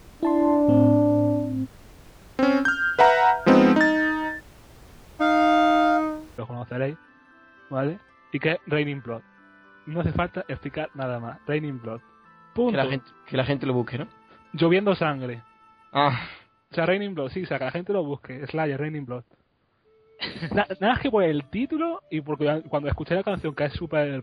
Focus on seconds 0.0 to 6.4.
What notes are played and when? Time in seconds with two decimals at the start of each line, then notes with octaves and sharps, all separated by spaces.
0.23 D4 E4 A5 C6
0.68 A2 C4
2.39 C4 C#4
2.65 F6 G6
2.99 B4 E5 F#5 A#5
3.46 F3 G#3 B3 C4 D#4
3.76 D#4 A6
5.21 D#4 F5